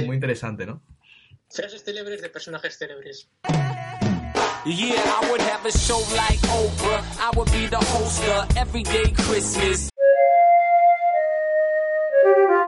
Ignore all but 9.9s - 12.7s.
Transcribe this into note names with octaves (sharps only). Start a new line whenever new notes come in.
C#5
F5
D#5
C#5
G4
G4
F4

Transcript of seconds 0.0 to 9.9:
y muy interesante, ¿no? Frases célebres de personajes célebres. Yeah, I would have a show like Oprah. I would be the host of Everyday Christmas.